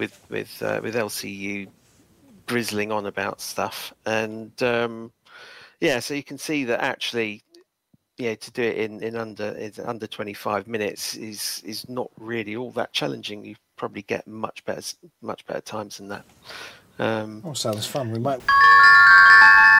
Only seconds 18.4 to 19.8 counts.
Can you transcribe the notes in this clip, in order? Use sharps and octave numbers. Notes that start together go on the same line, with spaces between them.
C#6 G#6
A6
C#6
G#6
F6 A6
F6
G6
C#6
G#6
C#6 A6
A5 G#6
A5
A6